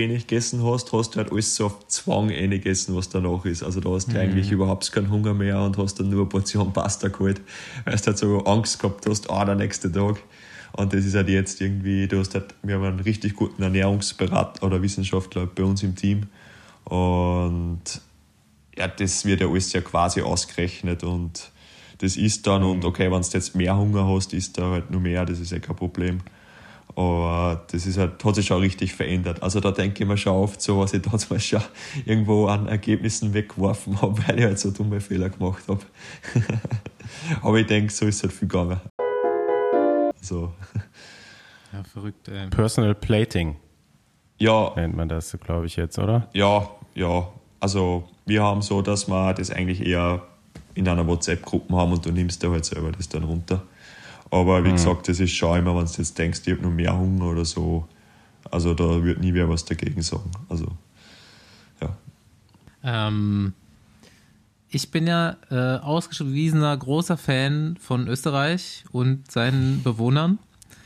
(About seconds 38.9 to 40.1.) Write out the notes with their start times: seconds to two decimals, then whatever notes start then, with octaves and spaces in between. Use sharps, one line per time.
38.99 G#4 B4
39.24 F4 G#4
39.48 G#4 B4
39.73 D4 F4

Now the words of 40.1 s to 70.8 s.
Also, Ja, verrückt, ey. Personal Plating ja, nennt man das, glaube ich, jetzt, oder? ja, ja. Also wir haben so, dass wir das eigentlich eher in einer WhatsApp-Gruppe haben und du nimmst da halt selber das dann runter. Aber wie gesagt, das ist schon immer, wenn du jetzt denkst, ich habe noch mehr Hunger oder so, also da wird nie wer was dagegen sagen. Also, ja. Ähm, ich bin ja äh, ausgewiesener großer Fan von Österreich und seinen Bewohnern.